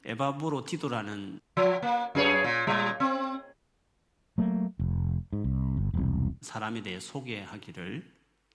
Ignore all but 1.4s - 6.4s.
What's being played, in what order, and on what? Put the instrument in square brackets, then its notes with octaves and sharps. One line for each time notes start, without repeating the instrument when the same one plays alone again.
[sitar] F3
A#3
F#2 G#4 C#5
A#2
A#2 G3
C4
[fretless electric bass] F#3 A3 A#3
F1
G#2
C2
G1
E1 C2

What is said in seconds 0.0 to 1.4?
에바브로 디도라는